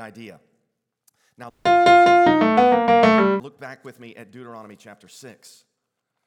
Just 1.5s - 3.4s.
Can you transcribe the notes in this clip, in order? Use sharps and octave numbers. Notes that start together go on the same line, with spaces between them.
F4
F4
F4
D#4
A3
B3
A#3
A#3
A3
G3